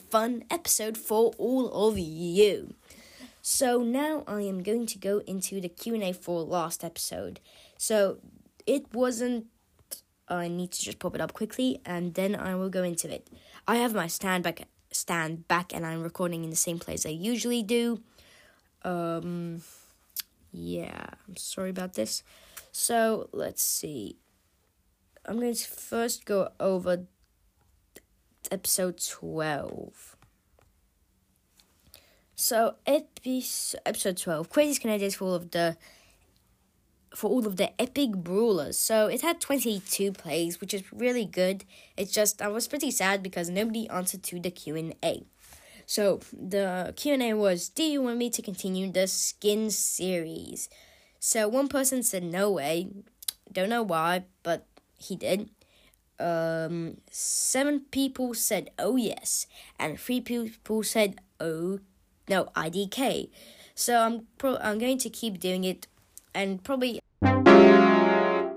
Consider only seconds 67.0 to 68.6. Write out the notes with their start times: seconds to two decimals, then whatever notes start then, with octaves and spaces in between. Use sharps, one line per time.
67.22 G2 C4
67.46 F#3 G#3 C#4 F4 G4 E5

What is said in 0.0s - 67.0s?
fun episode for all of you. So now I am going to go into the Q&A for last episode. So it wasn't I need to just pop it up quickly and then I will go into it. I have my stand back stand back and I'm recording in the same place I usually do. Um, yeah, I'm sorry about this. So let's see. I'm going to first go over episode 12. So, episode 12 Crazy Canadians full of the for all of the epic brawlers. So it had 22 plays, which is really good. It's just I was pretty sad because nobody answered to the Q&A. So the Q&A was, "Do you want me to continue the skin series?" So one person said no way. Don't know why, but he did. um, seven people said oh yes, and three people said oh no IDK. So I'm pro- I'm going to keep doing it, and probably